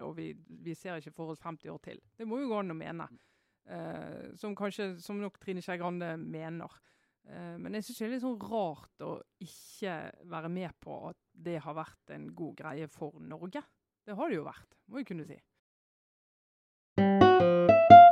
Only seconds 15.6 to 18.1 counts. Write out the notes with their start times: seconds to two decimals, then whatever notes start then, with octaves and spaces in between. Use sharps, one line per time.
16.98 G3
17.21 F#4
17.40 F3
17.69 E5
17.90 F5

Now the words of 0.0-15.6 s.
Og vi, vi ser ikke for oss 50 år til. Det må jo gå an å mene. Uh, som kanskje, som nok Trine Skei Grande mener. Uh, men jeg syns det er litt sånn rart å ikke være med på at det har vært en god greie for Norge. Det har det jo vært, må vi kunne si.